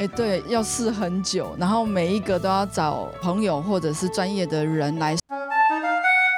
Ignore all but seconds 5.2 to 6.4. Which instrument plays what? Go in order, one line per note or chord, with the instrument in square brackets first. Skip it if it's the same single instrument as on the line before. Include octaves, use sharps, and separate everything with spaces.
[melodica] C#4
A5
D#4
F5
F#5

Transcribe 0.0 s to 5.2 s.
哎，对，要试很久，然后每一个都要找朋友或者是专业的人来。